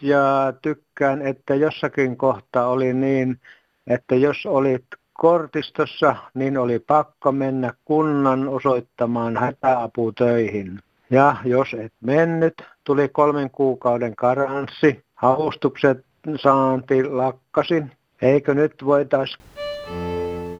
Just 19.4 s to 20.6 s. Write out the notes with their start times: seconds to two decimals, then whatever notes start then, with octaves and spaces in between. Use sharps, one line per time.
19.57 D5
19.86 F2 A4